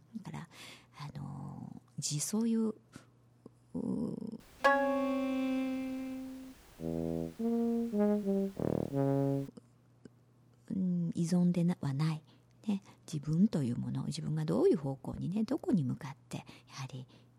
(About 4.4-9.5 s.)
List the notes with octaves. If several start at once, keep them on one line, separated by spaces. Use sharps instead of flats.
C4 C#4 C#5
E2
A#3
G#3
G3
D#1
C#3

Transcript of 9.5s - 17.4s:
依存ではない、ね、自分というもの自分がどういう方向にねどこに向かってやはり